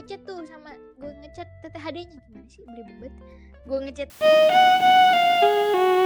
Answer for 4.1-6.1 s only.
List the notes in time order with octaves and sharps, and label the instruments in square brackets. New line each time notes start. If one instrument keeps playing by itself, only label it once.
[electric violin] D#5
F#5
F#5
F5
G#4
F#4